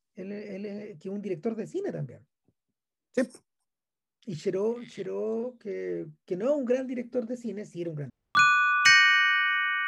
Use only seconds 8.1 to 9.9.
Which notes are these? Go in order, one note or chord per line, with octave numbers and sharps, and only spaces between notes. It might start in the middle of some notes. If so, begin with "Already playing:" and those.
D6 F#6 D#7
G6 A#6 C#7 D#7 F#7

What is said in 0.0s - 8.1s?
él, él, que es un director de cine también. Sí. Y Cheró, que, que, no es un gran director de cine, sí era un gran